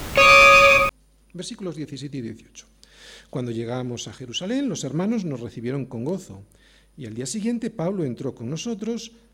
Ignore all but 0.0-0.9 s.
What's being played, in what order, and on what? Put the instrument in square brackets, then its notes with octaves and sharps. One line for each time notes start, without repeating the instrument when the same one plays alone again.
[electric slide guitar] C#5 [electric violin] D6 D#6